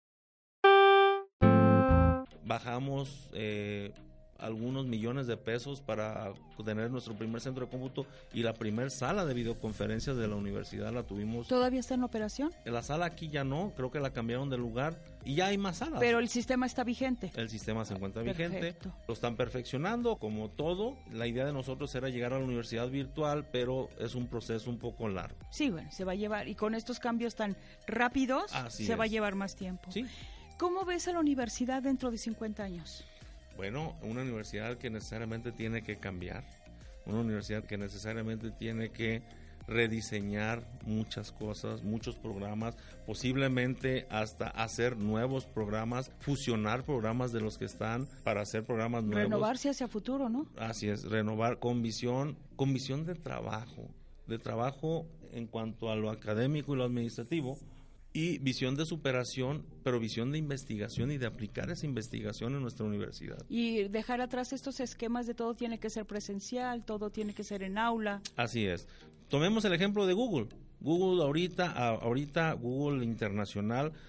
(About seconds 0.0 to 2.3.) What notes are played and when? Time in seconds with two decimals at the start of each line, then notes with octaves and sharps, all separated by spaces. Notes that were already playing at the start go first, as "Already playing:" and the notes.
0.64 G4
1.42 G#2 F3 A3 C4
1.89 A1 E2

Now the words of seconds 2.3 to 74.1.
Bajamos... Eh, algunos millones de pesos para tener nuestro primer centro de cómputo y la primer sala de videoconferencias de la universidad la tuvimos. ¿Todavía está en operación? La sala aquí ya no, creo que la cambiaron de lugar y ya hay más salas. Pero el sistema está vigente. El sistema se encuentra vigente. Lo están perfeccionando como todo. La idea de nosotros era llegar a la universidad virtual, pero es un proceso un poco largo. Sí, bueno, se va a llevar y con estos cambios tan rápidos se va a llevar más tiempo. Sí. ¿Cómo ves a la universidad dentro de 50 años? Bueno, una universidad que necesariamente tiene que cambiar, una universidad que necesariamente tiene que rediseñar muchas cosas, muchos programas, posiblemente hasta hacer nuevos programas, fusionar programas de los que están para hacer programas nuevos. Renovarse hacia futuro, ¿no? Así es, renovar con visión, con visión de trabajo, de trabajo en cuanto a lo académico y lo administrativo, y visión de superación, pero visión de investigación y de aplicar esa investigación en nuestra universidad. Y dejar atrás estos esquemas de todo tiene que ser presencial, todo tiene que ser en aula. Así es. Tomemos el ejemplo de Google. Google ahorita, ahorita Google Internacional